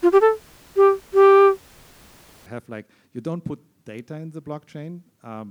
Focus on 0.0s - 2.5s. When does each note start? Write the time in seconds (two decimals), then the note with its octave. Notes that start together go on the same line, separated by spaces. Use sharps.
0.03 F4
0.12 G4
0.21 A4
0.77 G4
1.14 G4